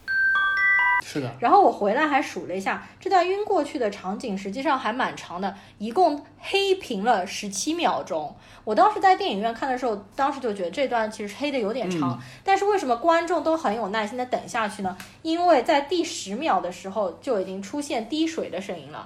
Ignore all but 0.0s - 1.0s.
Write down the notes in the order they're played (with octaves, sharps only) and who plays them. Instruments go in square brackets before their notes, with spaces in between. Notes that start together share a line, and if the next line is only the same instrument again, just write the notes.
[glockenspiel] G6
D6
B6
B5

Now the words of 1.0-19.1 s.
是的。然后我回来还数了一下，这段晕过去的场景实际上还蛮长的，一共黑屏了十七秒钟。我当时在电影院看的时候，当时就觉得这段其实黑的有点长。但是为什么观众都很有耐心的等下去呢？因为在第十秒的时候就已经出现滴水的声音了。